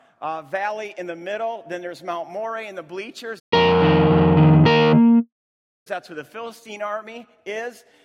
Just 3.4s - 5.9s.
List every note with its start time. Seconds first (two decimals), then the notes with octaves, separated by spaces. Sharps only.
3.53 F2 A#4
3.82 D#3
4.10 F2
4.37 D#3
4.65 A#3 A#4